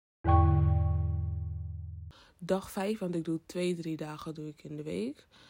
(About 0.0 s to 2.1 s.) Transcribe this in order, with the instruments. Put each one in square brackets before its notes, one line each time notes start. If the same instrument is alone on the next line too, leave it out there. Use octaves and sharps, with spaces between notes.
[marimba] E2 G#2 D3 G5 C#6